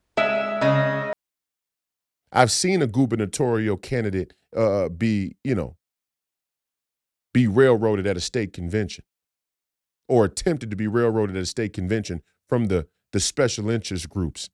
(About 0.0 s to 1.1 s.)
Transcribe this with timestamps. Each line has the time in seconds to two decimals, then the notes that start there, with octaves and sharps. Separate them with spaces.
0.17 G#3 E5
0.61 C#3 D#5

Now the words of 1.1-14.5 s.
I've seen a gubernatorial candidate uh, be, you know, be railroaded at a state convention. or attempted to be railroaded at a state convention from the, the special interest groups